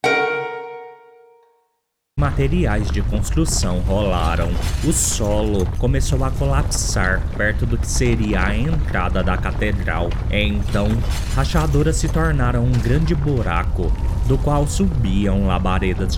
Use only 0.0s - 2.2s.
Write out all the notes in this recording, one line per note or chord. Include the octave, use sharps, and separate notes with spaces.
A#4 F#5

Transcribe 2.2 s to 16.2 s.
materiais de construção rolaram. O solo começou a colapsar perto do que seria a entrada da catedral. Então, rachaduras se tornaram um grande buraco do qual subiam labaredas